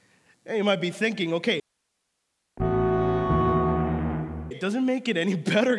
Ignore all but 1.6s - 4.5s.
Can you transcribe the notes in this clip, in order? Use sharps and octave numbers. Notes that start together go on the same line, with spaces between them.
A1 A3 B3 F#4
D#2 E3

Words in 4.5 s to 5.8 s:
it doesn't make it any better,